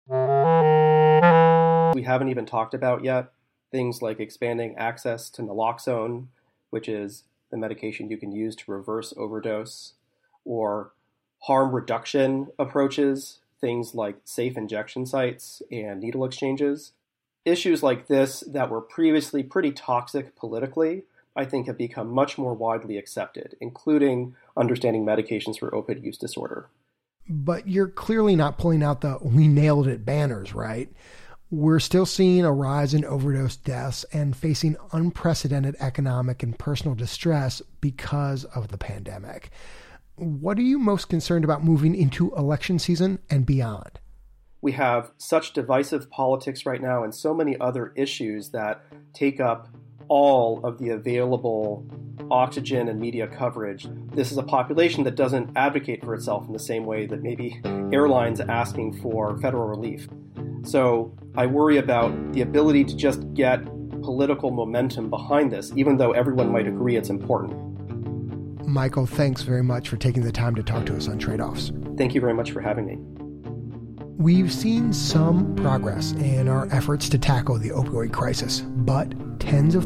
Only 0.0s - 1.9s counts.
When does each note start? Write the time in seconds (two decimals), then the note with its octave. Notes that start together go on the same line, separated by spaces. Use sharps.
0.09 C3
0.27 C#3
0.44 E3
0.62 D#3
1.21 F3
1.31 E3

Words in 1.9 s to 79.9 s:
we haven't even talked about yet, things like expanding access to naloxone, which is medication you can use to reverse overdose, or harm reduction approaches, things like safe injection sites and needle exchanges. Issues like this that were previously pretty toxic politically, I think have become much more widely accepted, including understanding medications for opioid use disorder. But you're clearly not pulling out the we nailed it banners, right? We're still seeing a rise in overdose deaths and facing unprecedented economic and personal distress because of the pandemic. What are you most concerned about moving into election season and beyond? We have such divisive politics right now and so many other issues that take up all of the available oxygen and media coverage. This is a population that doesn't advocate for itself in the same way that maybe airlines asking for federal relief. So I worry about the ability to just get political momentum behind this, even though everyone might agree it's important. Michael, thanks very much for taking the time to talk to us on trade offs. Thank you very much for having me. We've seen some progress in our efforts to tackle the opioid crisis, but tens of